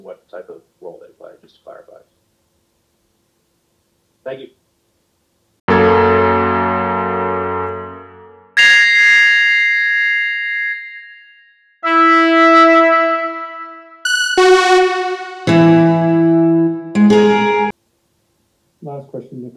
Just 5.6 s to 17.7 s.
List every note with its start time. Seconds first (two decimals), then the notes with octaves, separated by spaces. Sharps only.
5.68 F#2 A#3 A4 G#6
8.57 G#6 A#6 C7 F7
11.85 E4 E5
14.05 F#6
14.37 F#4
15.47 E3 E4
16.95 G#3
17.10 G#4 A#4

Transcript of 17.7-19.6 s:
Last question, Nick